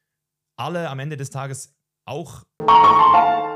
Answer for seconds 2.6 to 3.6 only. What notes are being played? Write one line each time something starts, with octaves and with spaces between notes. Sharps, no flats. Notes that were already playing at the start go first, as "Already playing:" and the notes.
Already playing: D#3 A3
A#5 C#6
A#5 C#6
A5 C6
F5 A5